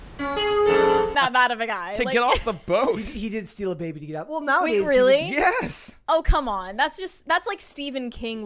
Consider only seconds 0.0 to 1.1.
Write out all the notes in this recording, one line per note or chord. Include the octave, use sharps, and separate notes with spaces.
C#4
G#4
F2 G#2 A4